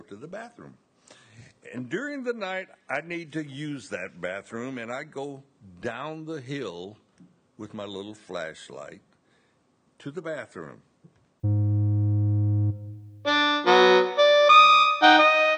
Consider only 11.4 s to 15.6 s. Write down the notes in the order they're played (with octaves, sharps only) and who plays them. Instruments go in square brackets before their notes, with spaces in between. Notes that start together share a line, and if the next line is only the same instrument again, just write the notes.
[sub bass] G#2
[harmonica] D4 D5
F#3 B3
D5
D6 D#6
D#4 F#5 G5
D#5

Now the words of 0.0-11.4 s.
to the bathroom. And during the night, I need to use that bathroom, and I go down the hill with my little flashlight to the bathroom.